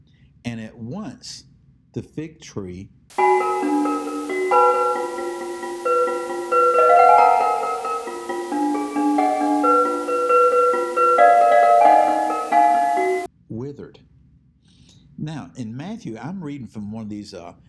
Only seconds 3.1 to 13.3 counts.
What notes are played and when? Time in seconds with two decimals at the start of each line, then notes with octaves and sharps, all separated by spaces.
3.18 F#4 G#5 B5
3.40 A#4
3.62 D4
3.85 A#4
4.07 A#4
4.29 F#4
4.51 B4 G#5 B5
4.74 B4
4.96 F4
5.18 F4
5.41 F4
5.63 F4
5.85 B4
6.07 F4
6.29 F4
6.52 B4
6.74 B4 D#5
6.89 F5
6.96 B4 F#5
7.09 G#5
7.18 A#4 F#5 A#5
7.41 A#4
7.63 A#4
7.85 A#4
8.07 F4
8.29 F4
8.52 D4
8.74 G#4
8.96 D4
9.18 G#4 D#5 F#5
9.41 D4
9.63 B4
9.85 F4
10.08 B4
10.29 B4
10.52 B4
10.73 F4
10.96 B4
11.18 A#4 D5 F5
11.41 A#4
11.51 D5 F5
11.63 A#4
11.81 G#5
11.85 D#4 D#5 F#5
12.08 D#4
12.30 A#4
12.52 D#4 F5 G#5
12.74 D#4
12.97 F#4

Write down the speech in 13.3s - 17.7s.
withered. Now, in Matthew, I'm reading from one of these uh,